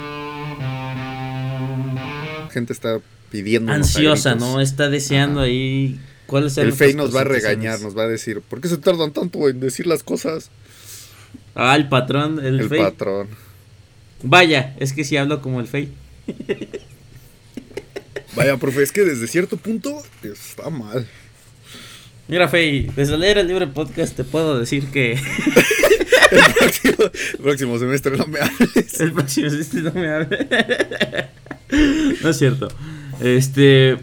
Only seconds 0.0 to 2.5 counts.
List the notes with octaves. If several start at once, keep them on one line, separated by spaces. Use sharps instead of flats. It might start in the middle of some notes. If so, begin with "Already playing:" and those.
Already playing: D3
C3
C3
C3
D3
D#3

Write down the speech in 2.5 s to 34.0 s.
gente está pidiendo. Ansiosa, ¿no? Está deseando ahí. ¿Cuáles El Fey nos va a regañar, nos va a decir, ¿por qué se tardan tanto en decir las cosas? Ah, el patrón, el, el patrón. Vaya, es que si hablo como el Fey. Vaya, profe, es que desde cierto punto está mal. Mira, Fey, desde leer el libre podcast te puedo decir que. el, próximo, semestre no me hables. El próximo semestre no me hables. no es cierto. Este,